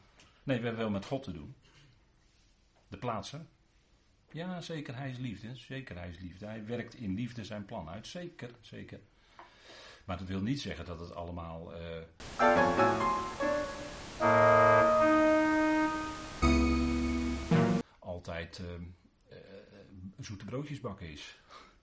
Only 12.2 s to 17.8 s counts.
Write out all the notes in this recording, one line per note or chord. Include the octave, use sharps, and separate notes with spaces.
F4 A4 D5 F5 G5 E6
F2 C#5 G#5
A2 F#4 C#5 G#5 E6
C6
D4 C#5
A2 A#3 D#5
D#4
C#2 B3 E4 E5 D#6 C#7
A#2 E3 F#3 A#3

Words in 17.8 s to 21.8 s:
altijd uh, uh, zoete broodjes bakken is.